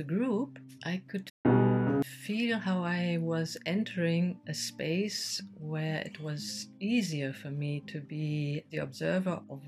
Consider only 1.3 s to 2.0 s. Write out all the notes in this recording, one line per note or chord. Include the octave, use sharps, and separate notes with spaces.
B1 B2 G3 B3
C#3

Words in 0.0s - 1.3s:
group, I could